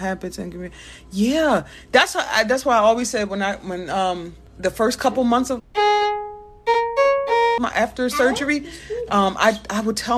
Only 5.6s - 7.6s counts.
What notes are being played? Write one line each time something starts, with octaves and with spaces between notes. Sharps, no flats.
G#4
A#4
C#5
A#4